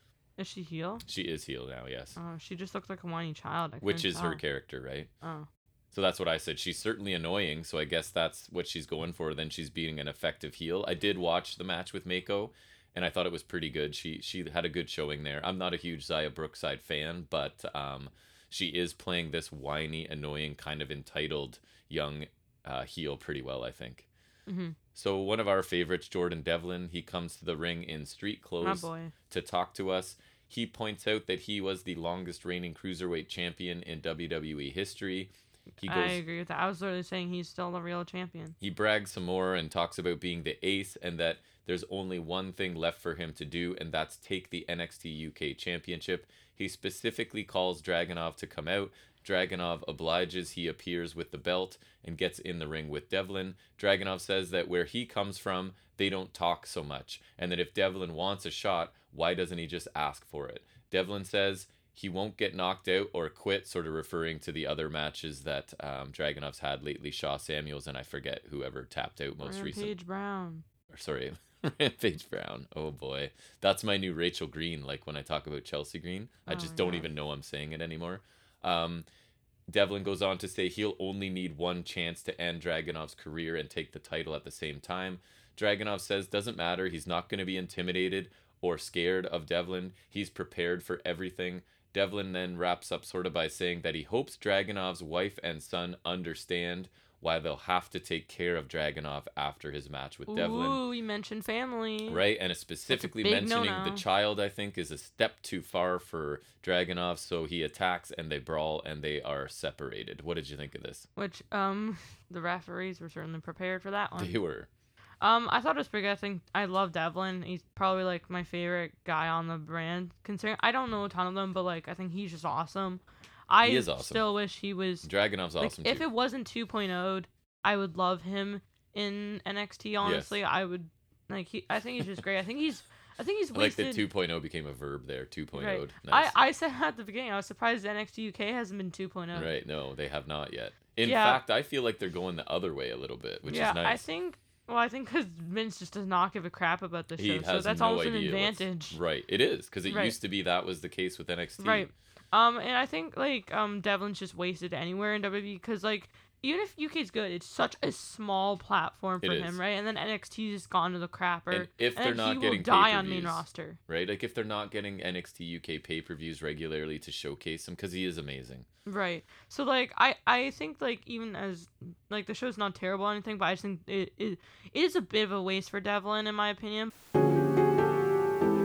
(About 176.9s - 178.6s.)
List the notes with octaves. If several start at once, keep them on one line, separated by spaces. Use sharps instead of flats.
D3 F3 A#3 C#4 F#4 G#4
G4
F#4 G#4
G4 A4
E3 G#3 C4 G4 A4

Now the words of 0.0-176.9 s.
Is she heel? She is heel now, yes. Oh, she just looked like a whiny child. I Which is her character, right? Oh, So that's what I said. She's certainly annoying, so I guess that's what she's going for. Then she's being an effective heel. I did watch the match with Meiko, and I thought it was pretty good. She she had a good showing there. I'm not a huge Xia Brookside fan, but um, she is playing this whiny, annoying, kind of entitled young uh, heel pretty well, I think. hmm So one of our favorites, Jordan Devlin, he comes to the ring in street clothes to talk to us. He points out that he was the longest reigning cruiserweight champion in WWE history. He I agree with that. I was literally saying he's still the real champion. he brags some more and talks about being the ace and that there's only one thing left for him to do and that's take the NXT UK championship. He specifically calls Dragunov to come out. Dragunov obliges, he appears with the belt and gets in the ring with Devlin. Dragunov says that where he comes from, they don't talk so much, and that if Devlin wants a shot, why doesn't he just ask for it? Devlin says he won't get knocked out or quit, sort of referring to the other matches that um, Dragunov's had lately, Sha Samuels, and I forget whoever tapped out most recently. Rampage Brown. Or sorry, Rampage Brown. Oh boy, that's my new Rachel Green. Like when I talk about Chelsea Green, I Oh just my don't God. even know I'm saying it anymore. Um, Devlin goes on to say he'll only need one chance to end Dragunov's career and take the title at the same time. Dragunov says doesn't matter. He's not going to be intimidated or scared of Devlin. He's prepared for everything. Devlin then wraps up sort of by saying that he hopes Dragunov's wife and son understand why they'll have to take care of Dragunov after his match with Devlin. Ooh, we mentioned family. Right, and specifically mentioning no-no. the child, I think, is a step too far for Dragunov, so he attacks and they brawl and they are separated. What did you think of this? Which um the referees were certainly prepared for that one. They were. Um, I thought it was pretty good. I think I love Devlin. He's probably like my favorite guy on the brand. Considering I don't know a ton of them, but like I think he's just awesome. I He is awesome. still wish he was Dragunov's like awesome if too. it wasn't 2.0'd, I would love him in NXT. Honestly, I would like he. I think he's just great. I think he's. I think he's I like wasted. that 2.0 became a verb there. 2.0. right. Nice. I I said at the beginning I was surprised NXT UK hasn't been 2.0. Right, no, they have not yet. In Yeah. fact, I feel like they're going the other way a little bit, which yeah, is I think. Well, I think because Vince just does not give a crap about the show, so that's no almost an advantage. Right, it is because it Right. used to be that was the case with NXT. Right. Um, and I think like um Devlin's just wasted anywhere in WWE because like even if UK's good, it's such a small platform It for is. him, right? And then NXT's just gone to the crapper. And if they're not getting die on main roster. Right, like if they're not getting NXT UK pay per views regularly to showcase him, because he is amazing. Right. So like I I think like even as like the show's not terrible or anything, but I just think it it, it is a bit of a waste for Devlin in my opinion.